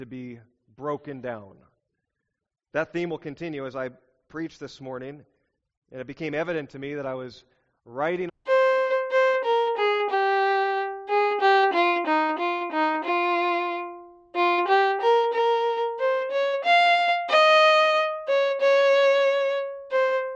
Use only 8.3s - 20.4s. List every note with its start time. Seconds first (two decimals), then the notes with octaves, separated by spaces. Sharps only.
8.47 C5
9.11 C5
9.44 A#4
9.77 G#4
10.10 G4
11.09 G#4
11.41 G4
11.73 F4
12.07 D#4
12.39 F4
12.72 D#4
13.04 F4
14.35 F4
14.68 G4
15.01 A#4
15.33 A#4
15.99 C5
16.31 C#5
16.64 F5
17.29 D#5
18.28 C#5
18.61 C#5
19.91 C5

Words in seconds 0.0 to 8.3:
to be broken down. That theme will continue as I preach this morning, and it became evident to me that I was writing